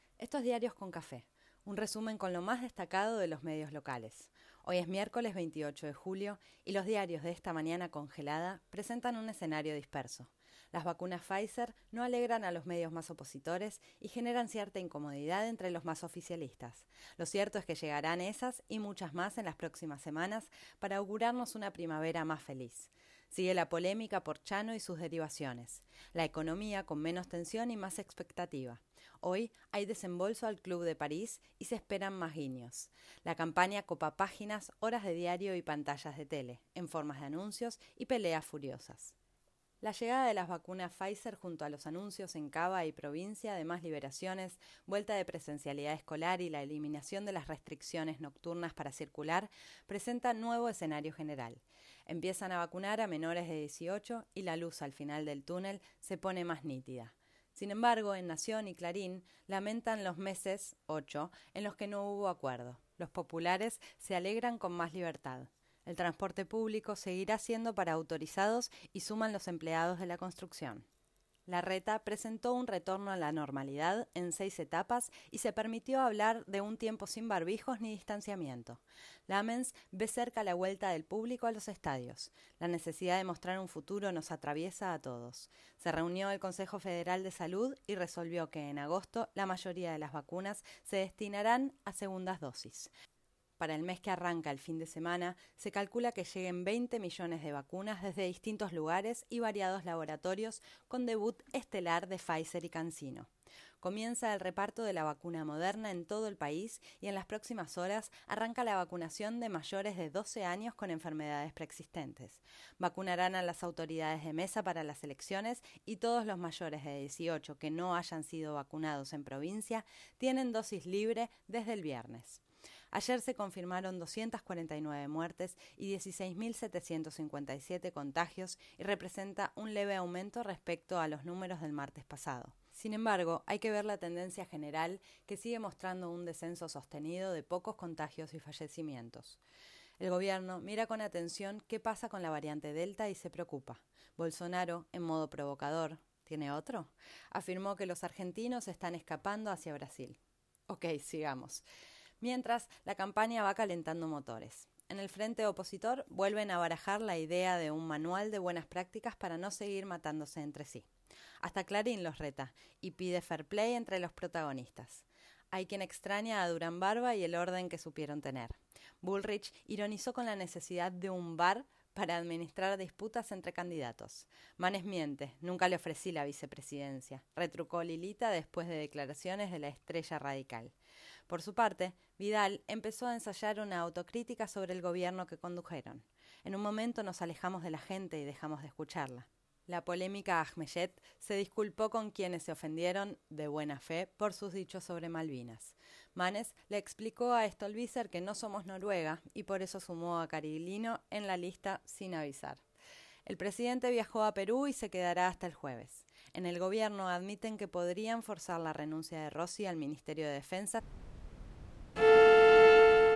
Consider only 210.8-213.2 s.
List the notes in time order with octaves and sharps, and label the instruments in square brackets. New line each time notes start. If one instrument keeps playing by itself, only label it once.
[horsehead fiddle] A4 F5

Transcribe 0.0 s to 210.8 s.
Estos diarios con café. Un resumen con lo más destacado de los medios locales. Hoy es miércoles 28 de julio y los diarios de esta mañana congelada presentan un escenario disperso. Las vacunas Pfizer no alegran a los medios más opositores y generan cierta incomodidad entre los más oficialistas. Lo cierto es que llegarán esas y muchas más en las próximas semanas para augurarnos una primavera más feliz. Sigue la polémica por Chano y sus derivaciones. La economía con menos tensión y más expectativa. Hoy hay desembolso al Club de París y se esperan más guiños. La campaña copa páginas, horas de diario y pantallas de tele, en formas de anuncios y peleas furiosas. La llegada de las vacunas Pfizer junto a los anuncios en Cava y provincia de más liberaciones, vuelta de presencialidad escolar y la eliminación de las restricciones nocturnas para circular presenta nuevo escenario general. Empiezan a vacunar a menores de 18 y la luz al final del túnel se pone más nítida. Sin embargo, en Nación y Clarín lamentan los meses, ocho, en los que no hubo acuerdo. Los populares se alegran con más libertad. El transporte público seguirá siendo para autorizados y suman los empleados de la construcción. La reta presentó un retorno a la normalidad en seis etapas y se permitió hablar de un tiempo sin barbijos ni distanciamiento. Lamens ve cerca la vuelta del público a los estadios. La necesidad de mostrar un futuro nos atraviesa a todos. Se reunió el Consejo Federal de Salud y resolvió que en agosto la mayoría de las vacunas se destinarán a segundas dosis. Para el mes que arranca el fin de semana, se calcula que lleguen 20 millones de vacunas desde distintos lugares y variados laboratorios con debut estelar de Pfizer y CanSino. Comienza el reparto de la vacuna moderna en todo el país y en las próximas horas arranca la vacunación de mayores de 12 años con enfermedades preexistentes. Vacunarán a las autoridades de mesa para las elecciones y todos los mayores de 18 que no hayan sido vacunados en provincia tienen dosis libre desde el viernes. Ayer se confirmaron 249 muertes y 16.757 contagios y representa un leve aumento respecto a los números del martes pasado. Sin embargo, hay que ver la tendencia general que sigue mostrando un descenso sostenido de pocos contagios y fallecimientos. El gobierno mira con atención qué pasa con la variante Delta y se preocupa. Bolsonaro, en modo provocador, ¿tiene otro? Afirmó que los argentinos están escapando hacia Brasil. Ok, sigamos mientras la campaña va calentando motores. En el frente opositor vuelven a barajar la idea de un manual de buenas prácticas para no seguir matándose entre sí. Hasta Clarín los reta y pide fair play entre los protagonistas. Hay quien extraña a Durán Barba y el orden que supieron tener. Bullrich ironizó con la necesidad de un bar para administrar disputas entre candidatos. Manes miente, nunca le ofrecí la vicepresidencia, retrucó Lilita después de declaraciones de la estrella radical. Por su parte, Vidal empezó a ensayar una autocrítica sobre el gobierno que condujeron. En un momento nos alejamos de la gente y dejamos de escucharla. La polémica Ahmeyet se disculpó con quienes se ofendieron de buena fe por sus dichos sobre Malvinas. Manes le explicó a Stolbizer que no somos Noruega y por eso sumó a Carilino en la lista sin avisar. El presidente viajó a Perú y se quedará hasta el jueves. En el gobierno admiten que podrían forzar la renuncia de Rossi al Ministerio de Defensa